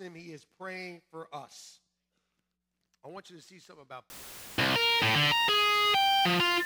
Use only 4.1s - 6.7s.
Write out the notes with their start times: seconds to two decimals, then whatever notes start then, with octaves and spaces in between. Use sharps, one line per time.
4.59 C2
4.76 A#4
5.03 A2
5.15 D3
5.31 A#5
5.49 G#4
5.94 G5
6.25 F3
6.40 F4